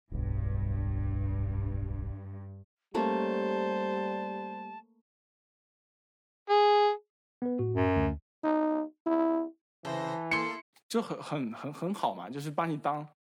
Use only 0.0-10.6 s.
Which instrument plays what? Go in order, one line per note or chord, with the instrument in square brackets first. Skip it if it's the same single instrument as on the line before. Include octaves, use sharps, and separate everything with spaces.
[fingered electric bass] D1 B1 [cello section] G2
[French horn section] G3 G4 [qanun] A3 A#3 C#4 [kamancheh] C5 [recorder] A5
[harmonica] G#4
[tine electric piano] B3 B4
A2 F#4
[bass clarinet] F#2
[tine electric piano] D2
[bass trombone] D#4
E4
[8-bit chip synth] C#3 C5 A#6 [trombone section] E3 [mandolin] A4
[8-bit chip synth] A#3 A4 [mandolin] E4 C6 [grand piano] C#7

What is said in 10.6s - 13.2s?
就很很很很好嘛，就是把你当